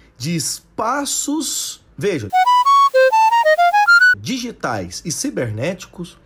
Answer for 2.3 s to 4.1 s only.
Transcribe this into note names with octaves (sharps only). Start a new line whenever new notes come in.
F#5
B5
C#6
C5
A5
A#5
D#5
F5
G#5
F6
F#6